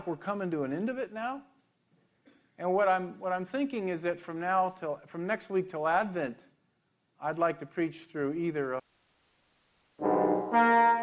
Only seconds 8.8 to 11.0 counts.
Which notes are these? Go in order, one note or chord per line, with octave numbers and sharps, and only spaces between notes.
B1 G#2 D3 G3
A#3